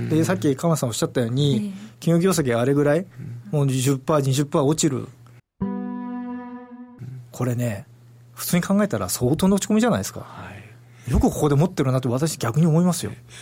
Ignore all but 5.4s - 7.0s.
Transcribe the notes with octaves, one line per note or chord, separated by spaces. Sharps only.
G3 B3